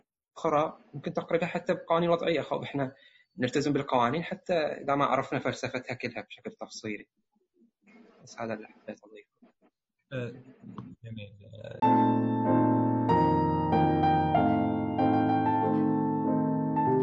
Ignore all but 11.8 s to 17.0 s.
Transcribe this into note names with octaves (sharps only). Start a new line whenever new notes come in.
A#2 A3 C4 D#4 A5
A#2 A3 C4 D#4
F2 D#3 A#3 A#5
F2 D#3 A#3 G5
G5
A2 A3 C4 D#4 F5
A2 A3 C4 D#4 G5
G5
G5
A5
D#3 A3 C4 D#4
D#3 A3 C4 D#4
A5
C3